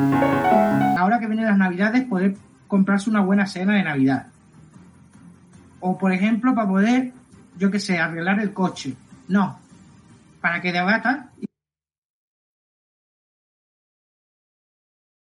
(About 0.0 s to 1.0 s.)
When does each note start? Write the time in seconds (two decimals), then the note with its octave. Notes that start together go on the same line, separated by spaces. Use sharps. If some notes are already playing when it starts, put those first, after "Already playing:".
Already playing: C#3
0.12 E2
0.22 C#5
0.32 E2
0.44 F#5
0.51 G#3 E5
0.71 C#3
0.81 F#5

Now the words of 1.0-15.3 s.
ahora que vienen las navidades poder comprarse una buena cena de navidad. O por ejemplo para poder, yo que sé, arreglar el coche. No, para que debata